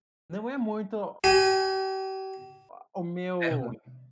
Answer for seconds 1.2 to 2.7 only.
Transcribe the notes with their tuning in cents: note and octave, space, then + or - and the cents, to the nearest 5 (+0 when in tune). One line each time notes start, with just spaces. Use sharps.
G4 -40 G#5 -10